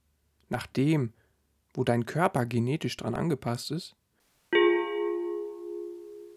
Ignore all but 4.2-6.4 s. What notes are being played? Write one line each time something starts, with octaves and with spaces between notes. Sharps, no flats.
F4 G#4